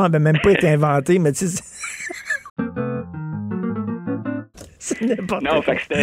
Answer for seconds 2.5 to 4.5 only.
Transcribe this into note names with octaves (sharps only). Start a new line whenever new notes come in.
F2 A#3 C4
C3 A3 B3
F2
D#3
G#2
F#3 A3
A#3
G#2
A3
F3 A#3
A2 B3 C#4
A2 C4 D4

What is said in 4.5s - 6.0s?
non,